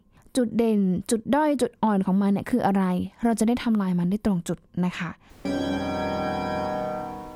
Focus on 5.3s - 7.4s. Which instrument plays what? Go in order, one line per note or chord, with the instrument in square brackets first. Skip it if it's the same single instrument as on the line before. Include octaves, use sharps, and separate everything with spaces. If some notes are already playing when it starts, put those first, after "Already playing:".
[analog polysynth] F2 G5 G#6 [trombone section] B2 D#3 [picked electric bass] G3 [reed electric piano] C#4